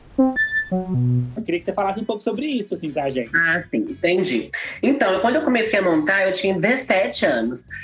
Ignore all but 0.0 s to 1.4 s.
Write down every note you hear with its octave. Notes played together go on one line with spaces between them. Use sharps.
C4
A6
F#3
B2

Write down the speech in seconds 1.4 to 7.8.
Eu queria que você falasse um pouco sobre isso, assim, pra gente. Ah, sim, entendi. Então, quando eu comecei a montar, eu tinha 17 anos,